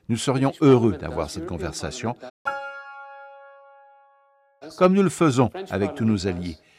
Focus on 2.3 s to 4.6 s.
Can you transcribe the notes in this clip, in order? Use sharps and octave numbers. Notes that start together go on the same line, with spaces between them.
C#5 G#5 F6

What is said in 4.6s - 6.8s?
comme nous le faisons avec tous nos alliés.